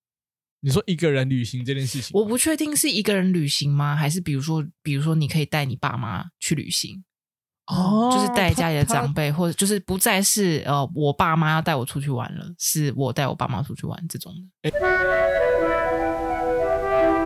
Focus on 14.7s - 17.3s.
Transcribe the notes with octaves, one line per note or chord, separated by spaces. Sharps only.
D5
F#4 E5
C#5
E5
C#5
E5
B4 D5
D5
E4
D5
B4
F#5
E4 G5
E4
F#5
B4
G4 E5
G4
E5
E4